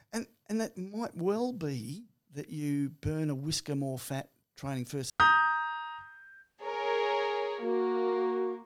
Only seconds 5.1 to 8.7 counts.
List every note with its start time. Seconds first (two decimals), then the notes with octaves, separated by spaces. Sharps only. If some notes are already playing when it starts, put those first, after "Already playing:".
5.20 A#5 D#6 G6
6.61 G#4 A#4 C#5
7.61 A#3 F#4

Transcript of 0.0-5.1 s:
And and that might well be that you burn a whisker more fat training first